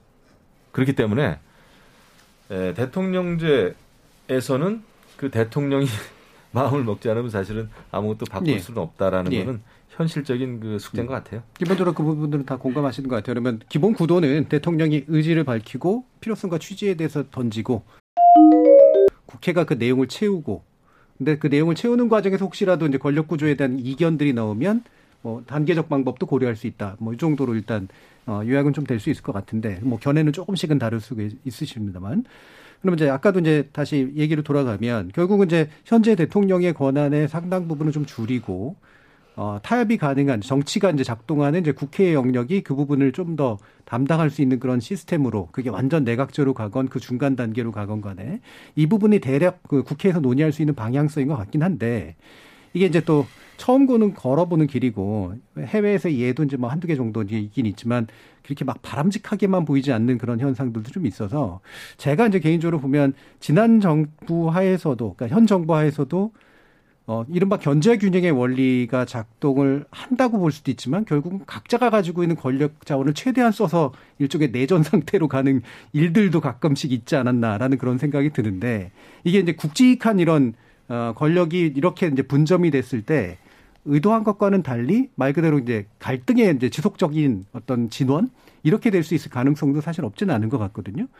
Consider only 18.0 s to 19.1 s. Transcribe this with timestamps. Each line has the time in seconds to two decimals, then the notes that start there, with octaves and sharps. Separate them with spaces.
18.17 F5
18.36 D#4
18.52 B4
18.65 C#5
18.79 D#5
18.94 G4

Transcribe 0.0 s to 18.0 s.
그렇기 때문에 에, 대통령제에서는 그 대통령이 마음을 먹지 않으면 사실은 아무것도 바꿀 예. 수는 없다라는 예. 거는 현실적인 그 숙제인 것 같아요. 기본적으로 그 부분들은 다 공감하시는 것 같아요. 그러면 기본 구도는 대통령이 의지를 밝히고 필요성과 취지에 대해서 던지고